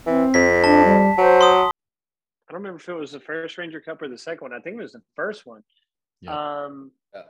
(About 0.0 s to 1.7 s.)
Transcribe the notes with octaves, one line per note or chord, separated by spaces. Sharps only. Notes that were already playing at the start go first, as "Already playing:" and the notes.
E3 C4
F2 B6
D4 A5
G3
F#3 C5
C6 D#6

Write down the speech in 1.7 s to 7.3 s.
I don't remember if it was the first Ranger Cup or the second one. I think it was the first one. Yeah. Um, yeah.